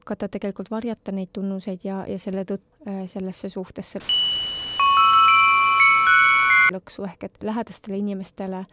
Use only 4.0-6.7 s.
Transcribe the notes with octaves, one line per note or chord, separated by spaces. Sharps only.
F#7
C#6
E6
E6
D7
C#7
F#6
C7